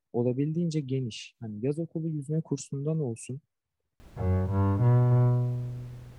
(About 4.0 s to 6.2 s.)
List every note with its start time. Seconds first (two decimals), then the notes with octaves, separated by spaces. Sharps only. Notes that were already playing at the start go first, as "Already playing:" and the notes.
4.18 F#2
4.50 G2
4.81 B2